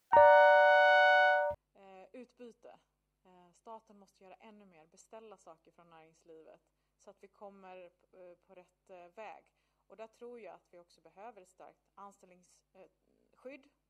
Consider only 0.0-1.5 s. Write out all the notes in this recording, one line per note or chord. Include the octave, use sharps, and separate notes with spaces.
D5 F#5 A#5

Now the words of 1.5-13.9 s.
eh, utbyte. Eh, staten måste göra ännu mer, beställa saker från näringslivet så att vi kommer eh, på rätt eh, väg. Och där tror jag att vi också behöver ett starkt anställningsskydd